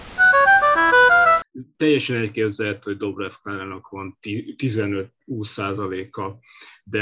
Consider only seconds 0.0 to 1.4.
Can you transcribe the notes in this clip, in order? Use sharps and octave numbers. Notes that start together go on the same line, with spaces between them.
F#5
C#5
G5
D5
E4
B4
F5
E5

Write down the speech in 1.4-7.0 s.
Teljesen elképzelhető, hogy Dobrev Klárának van 15-20 százaléka, de